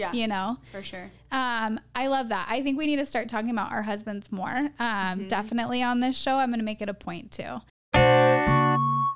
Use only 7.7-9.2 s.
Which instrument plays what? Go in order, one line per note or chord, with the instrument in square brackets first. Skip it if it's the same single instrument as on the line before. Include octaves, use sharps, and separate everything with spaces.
[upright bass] B2 A3 [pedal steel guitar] D4 F#4 [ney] C5
[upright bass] C#3 A#3 [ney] C#6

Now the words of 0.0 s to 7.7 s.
Yeah, you know, for sure. Um, I love that. I think we need to start talking about our husbands more. Um, mm-hmm. definitely on this show. I'm going to make it a point too.